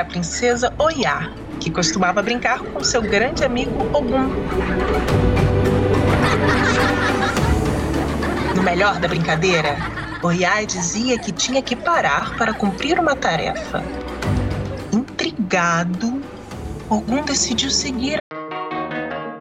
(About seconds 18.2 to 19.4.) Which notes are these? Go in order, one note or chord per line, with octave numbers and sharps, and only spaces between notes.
D#3
D#3 F#4 A#4
D#2 D#4 F#4
D#2 B3 D#4
D#3 A#3 C#4